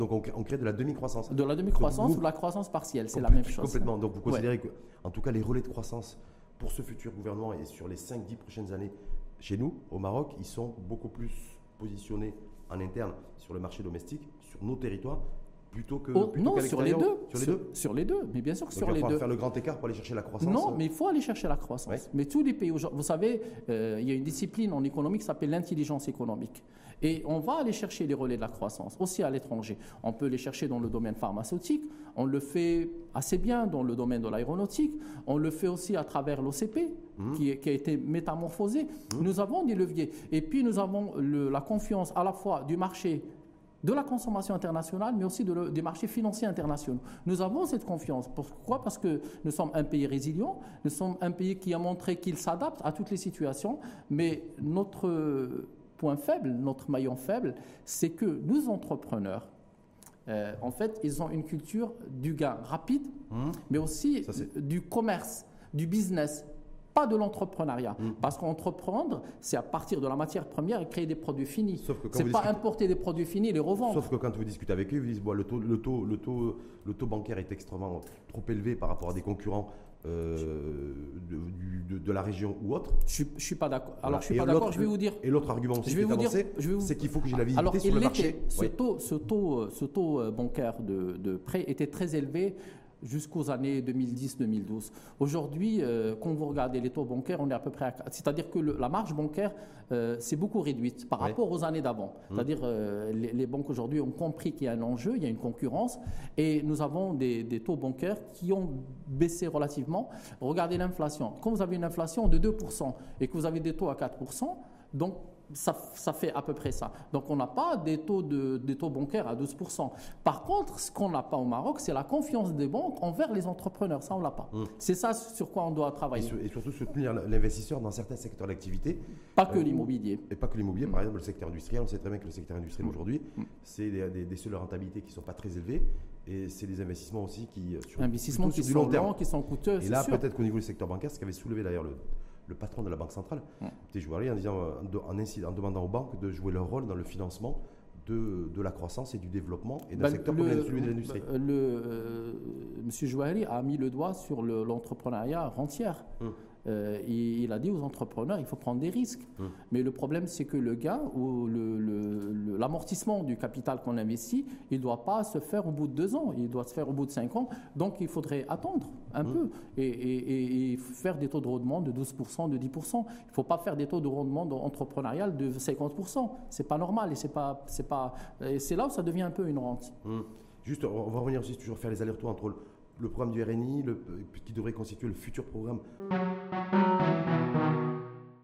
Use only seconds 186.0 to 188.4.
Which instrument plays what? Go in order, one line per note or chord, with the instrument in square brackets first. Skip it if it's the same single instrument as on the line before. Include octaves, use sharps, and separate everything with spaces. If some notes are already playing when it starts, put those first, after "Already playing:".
Already playing: [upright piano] G3
[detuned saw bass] F#3
F#3
[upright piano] F#3 [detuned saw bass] G3
[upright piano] E3 [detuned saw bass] F#3
[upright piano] B2 [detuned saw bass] E3
[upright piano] B2 [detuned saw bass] D#3